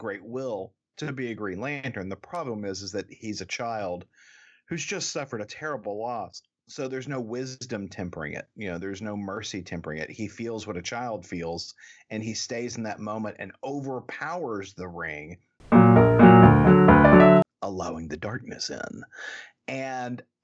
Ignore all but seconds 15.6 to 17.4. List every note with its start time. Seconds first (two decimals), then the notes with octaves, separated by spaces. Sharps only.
15.72 A#2 F#3
15.96 A#1 A#4
16.19 A#2 F#3
16.42 D2
16.65 D3 F#3
16.88 D2 B4
17.04 D5
17.12 D3 F#3
17.20 E5